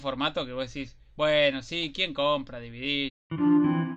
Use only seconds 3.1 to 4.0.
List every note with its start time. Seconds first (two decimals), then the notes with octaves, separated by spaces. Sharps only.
3.31 E3
3.38 F3 D4
3.64 E3 C4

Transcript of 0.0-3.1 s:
formato que vos decís, bueno, sí, ¿quién compra DVD?